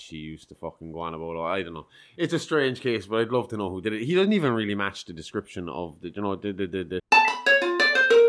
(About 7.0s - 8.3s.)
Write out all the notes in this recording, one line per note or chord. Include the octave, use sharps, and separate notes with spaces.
A5
B5
C#5
F4
D5
C5
A#4